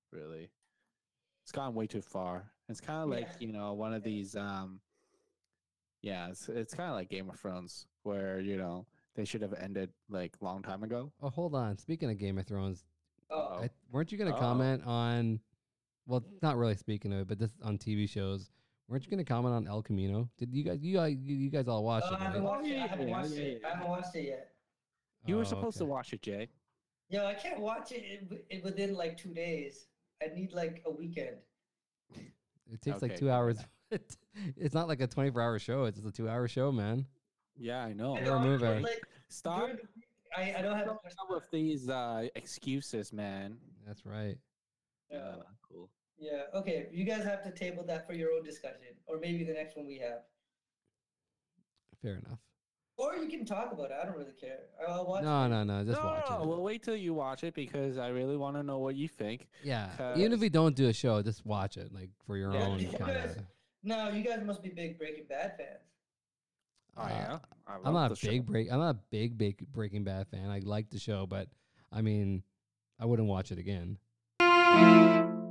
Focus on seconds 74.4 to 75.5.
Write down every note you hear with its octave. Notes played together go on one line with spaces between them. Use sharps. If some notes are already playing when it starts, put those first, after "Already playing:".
Already playing: F4
F3 A3 E4